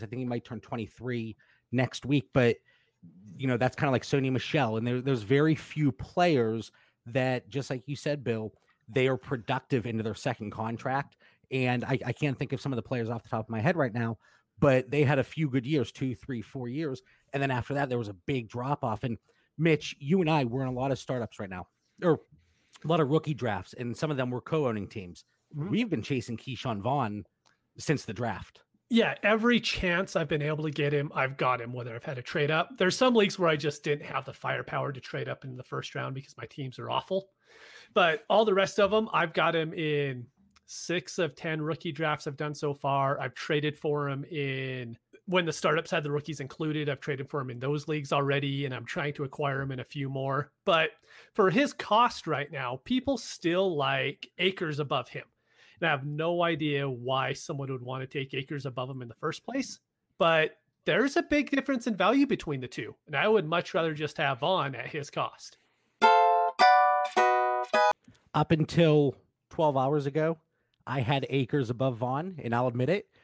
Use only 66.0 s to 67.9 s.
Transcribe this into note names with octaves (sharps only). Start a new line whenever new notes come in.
A4 C5 F5
D5 F#5 B5 D6
F#4 B4 D#5
B4 D#5 G#5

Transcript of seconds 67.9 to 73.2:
Up until 12 hours ago, I had Akers above Vaughn, and I'll admit it.